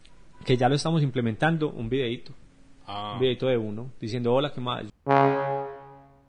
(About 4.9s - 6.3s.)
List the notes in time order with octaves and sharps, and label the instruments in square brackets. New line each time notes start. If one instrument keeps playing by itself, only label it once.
[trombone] C#3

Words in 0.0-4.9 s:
Que ya lo estamos implementando, un videito. Ah. Un videito de uno, diciendo, hola, ¿qué más?